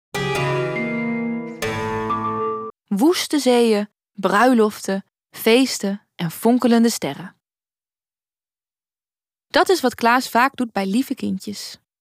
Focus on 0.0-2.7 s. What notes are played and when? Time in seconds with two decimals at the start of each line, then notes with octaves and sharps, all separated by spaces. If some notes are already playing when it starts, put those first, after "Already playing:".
0.15 C#3 F#3 E4 G4 G#4
0.35 C#3 E3 F#4 D#5 F5
0.76 A#3 C7
1.62 G1 A2 D#3 A4
2.10 C4 A4 D6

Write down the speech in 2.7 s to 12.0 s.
woeste zeeën, bruiloften, feesten en fonkelende sterren. Dat is wat Klaas vaak doet bij lieve kindjes.